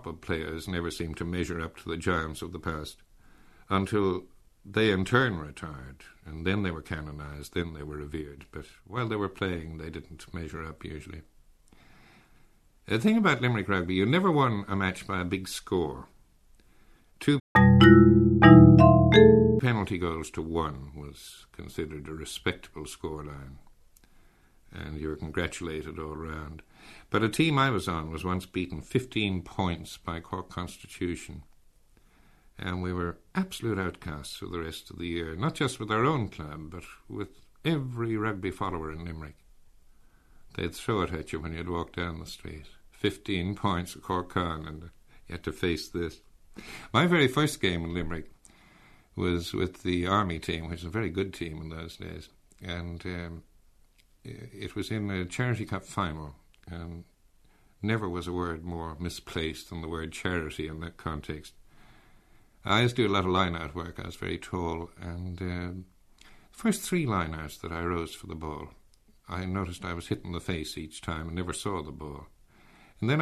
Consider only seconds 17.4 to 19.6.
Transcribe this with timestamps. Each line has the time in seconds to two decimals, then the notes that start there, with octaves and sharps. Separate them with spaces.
17.55 F2 B2 G3 A#6
17.80 G#3 E4 F4 E6 F#6 A#6
18.42 E2 B2 E3 G3 D#4 E4
18.79 E5 F5 C6
19.12 A3 G#4 A4